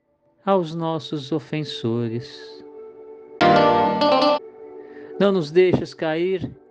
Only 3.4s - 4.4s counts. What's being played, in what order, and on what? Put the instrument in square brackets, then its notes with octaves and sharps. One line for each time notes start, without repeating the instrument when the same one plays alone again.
[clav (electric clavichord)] G2 D#3 A#3 F4
D4
D4
C4
D4